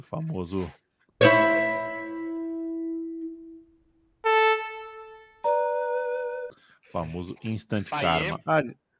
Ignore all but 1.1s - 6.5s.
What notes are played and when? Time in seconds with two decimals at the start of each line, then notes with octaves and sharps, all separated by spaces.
1.21 E4 C5 C#5
4.25 A4
5.44 B4 D5 A#5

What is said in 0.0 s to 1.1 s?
Famoso,